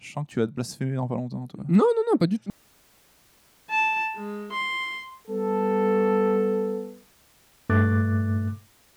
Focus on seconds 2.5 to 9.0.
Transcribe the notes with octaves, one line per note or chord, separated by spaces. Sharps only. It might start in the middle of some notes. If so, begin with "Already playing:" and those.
A5
G#3
C6
G3 B3 A4
G2 A#2 A3 D6 F#6 A6